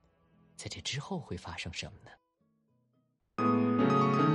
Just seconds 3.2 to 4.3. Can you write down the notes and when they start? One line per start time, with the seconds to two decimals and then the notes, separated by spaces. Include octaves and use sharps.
3.38 A2 G#3 B3 D#6
3.79 C#3 F#3 A3 C#4
3.90 D#6
4.01 C#6
4.14 D#6
4.19 D#3 A3 C#4